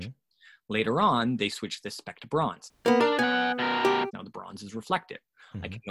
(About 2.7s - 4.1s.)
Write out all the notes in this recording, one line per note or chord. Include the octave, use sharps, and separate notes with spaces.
A#3 B3
D4 A#4
B3 F#5 G#5
B2 A#4
G4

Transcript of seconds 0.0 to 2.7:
Mm-hmm. Later on, they switched this spec to bronze.